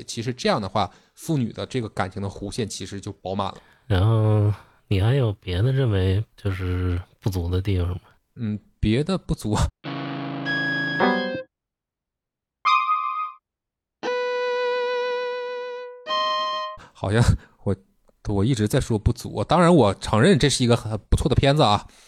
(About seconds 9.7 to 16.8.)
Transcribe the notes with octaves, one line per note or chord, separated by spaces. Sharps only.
C#3 E3
G#6
F#3 G3 B3 C5
C6 D6 D#6
B4
D#5 C6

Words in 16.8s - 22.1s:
好像我我一直在说不足。当然，我承认这是一个很不错的片子啊，